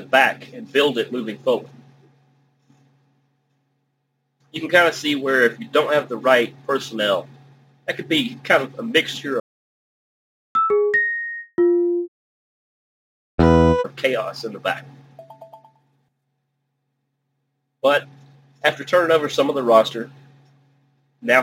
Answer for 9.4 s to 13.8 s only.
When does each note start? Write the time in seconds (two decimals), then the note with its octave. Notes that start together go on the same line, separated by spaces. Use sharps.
10.55 E6
10.70 G#4
10.94 A#6
11.58 F4
13.39 E2 B4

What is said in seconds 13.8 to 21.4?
of chaos in the back. But after turning over some of the roster, now